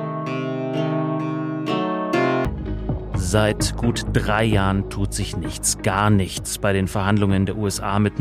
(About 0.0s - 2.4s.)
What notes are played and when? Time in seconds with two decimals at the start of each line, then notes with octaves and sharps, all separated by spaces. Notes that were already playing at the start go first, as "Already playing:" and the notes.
Already playing: C3 D#3 A3 D#4
0.26 C3
0.73 D#3 A3 D#4
1.20 C3
1.66 F#3 A3 D#4
2.13 C3 F4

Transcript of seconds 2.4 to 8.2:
Seit gut drei Jahren tut sich nichts, gar nichts bei den Verhandlungen der USA mit